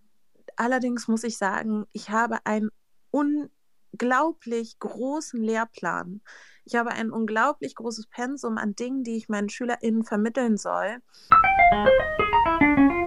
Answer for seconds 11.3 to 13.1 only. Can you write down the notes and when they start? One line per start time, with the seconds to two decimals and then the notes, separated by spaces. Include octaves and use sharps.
11.32 E6
11.44 G5
11.59 F5
11.72 G#3
11.86 C5
12.00 D#5
12.19 G#4
12.33 A#5
12.46 E4
12.61 D4
12.77 C#4
12.90 F4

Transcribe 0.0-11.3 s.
allerdings muss ich sagen, ich habe ein unglaublich großen Lehrplan. Ich habe ein unglaublich großes Pensum an Dingen, die ich meinen SchülerInnen vermitteln soll.